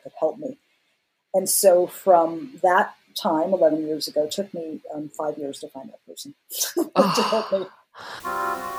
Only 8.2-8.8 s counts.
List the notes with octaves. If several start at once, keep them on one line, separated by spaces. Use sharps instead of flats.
G3 C4 F4 F#4
F#4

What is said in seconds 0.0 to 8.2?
could help me. And so from that time, 11 years ago, took me um, five years to find that person oh. to help me.